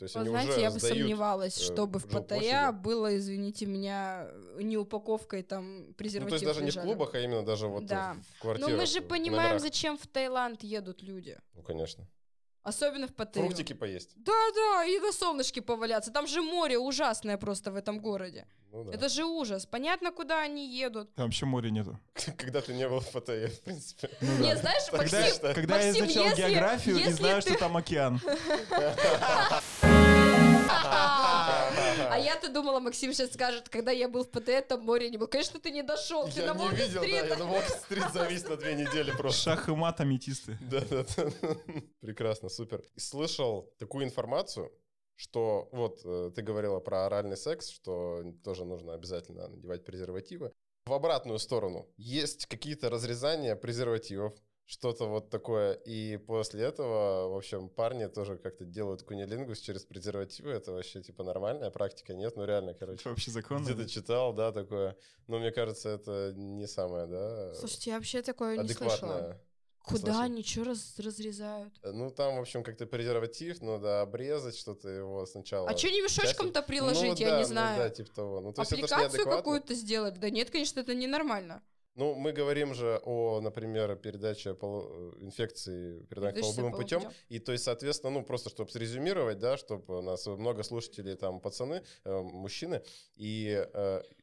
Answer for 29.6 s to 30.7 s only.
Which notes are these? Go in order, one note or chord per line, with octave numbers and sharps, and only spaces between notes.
D#2 F3 G3 G#3 C#4 G#4
E3 A#3 C4